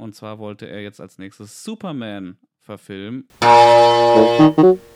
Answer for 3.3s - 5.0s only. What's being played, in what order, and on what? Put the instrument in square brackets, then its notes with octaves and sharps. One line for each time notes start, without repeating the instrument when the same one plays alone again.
[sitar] A#2
[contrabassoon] A2
D#3
D#3
F#3